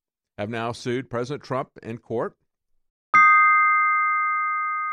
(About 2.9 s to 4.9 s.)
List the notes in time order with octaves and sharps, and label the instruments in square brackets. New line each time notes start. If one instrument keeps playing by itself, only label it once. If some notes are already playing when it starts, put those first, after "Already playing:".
[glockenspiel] D#6 G6 C7